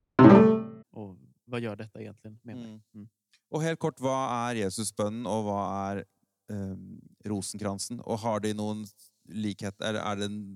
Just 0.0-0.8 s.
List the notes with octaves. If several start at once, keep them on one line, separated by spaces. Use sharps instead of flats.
C3
A2
G3
A3